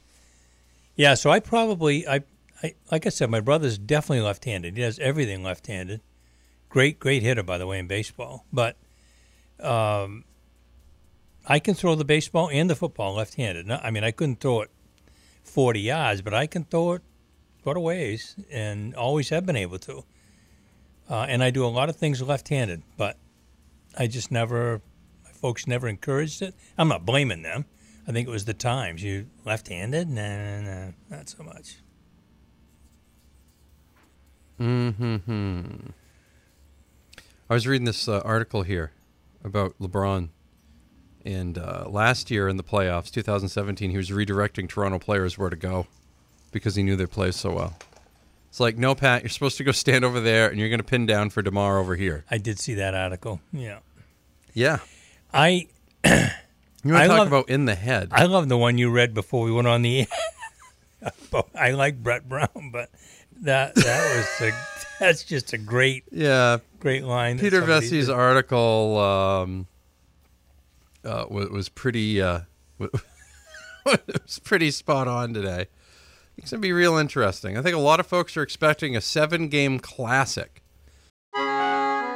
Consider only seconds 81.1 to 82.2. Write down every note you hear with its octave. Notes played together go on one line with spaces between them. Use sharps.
C#4 G#4 B5
G#5
F#5
G#5
B3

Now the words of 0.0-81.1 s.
Yeah, so I probably I, I like I said, my brother's definitely left-handed. He does everything left-handed. Great, great hitter, by the way, in baseball. But um, I can throw the baseball and the football left-handed. No, I mean, I couldn't throw it forty yards, but I can throw it quite a ways, and always have been able to. Uh, and I do a lot of things left-handed, but I just never, my folks never encouraged it. I'm not blaming them. I think it was the times. You left-handed? Nah, nah, nah, not so much. Mm-hmm. I was reading this uh, article here about LeBron, and uh, last year in the playoffs, 2017, he was redirecting Toronto players where to go because he knew they play so well. It's like, no, Pat, you're supposed to go stand over there, and you're going to pin down for DeMar over here. I did see that article. Yeah, Yeah, I you want to talk love- about in the head? I love the one you read before we went on the air. I like Brett Brown, but that that was a, that's just a great yeah, great line. Peter did. article um, uh, was, was pretty uh, was pretty spot on today. It's gonna be real interesting. I think a lot of folks are expecting a seven game classic